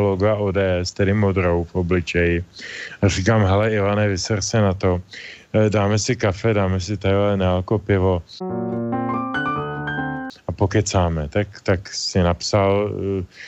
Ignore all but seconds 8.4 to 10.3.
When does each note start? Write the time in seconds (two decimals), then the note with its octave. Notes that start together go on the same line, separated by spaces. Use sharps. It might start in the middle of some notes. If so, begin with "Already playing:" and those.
Already playing: F#3
8.49 A#2
8.72 A#2
8.92 C4
9.09 C6
9.13 C4 D6
9.34 D3 F#6
9.46 D6
9.56 D2 D#6
9.76 D2
9.87 G6
9.97 C4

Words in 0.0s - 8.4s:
loga ODS, tedy modrou v obličeji. A říkám, hele Ivane, vyser se na to, eh, dáme si kafe, dáme si tady nealko pivo